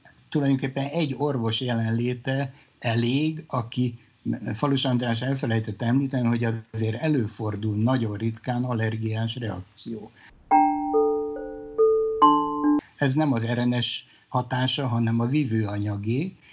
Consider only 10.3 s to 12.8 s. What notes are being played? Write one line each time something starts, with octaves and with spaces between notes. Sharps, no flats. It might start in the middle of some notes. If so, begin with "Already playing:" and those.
D4 G5 A#5
A4
C5
A4
D4 A5 C6
D4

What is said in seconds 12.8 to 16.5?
Ez nem az RNS hatása, hanem a vívőanyagé,